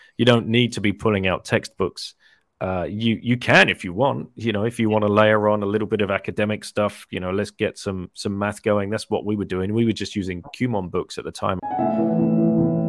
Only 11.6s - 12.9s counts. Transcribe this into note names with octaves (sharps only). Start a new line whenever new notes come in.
G#5
F#5
A2 E5
E3
A2
E3
A2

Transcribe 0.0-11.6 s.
You don't need to be pulling out textbooks uh, you you can if you want. You know, if you want to layer on a little bit of academic stuff, you know, let's get some some math going. That's what we were doing. We were just using Kumon books at the time.